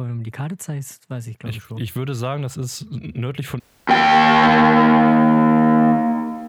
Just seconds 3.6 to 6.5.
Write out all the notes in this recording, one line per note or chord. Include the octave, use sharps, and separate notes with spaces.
D#2 G5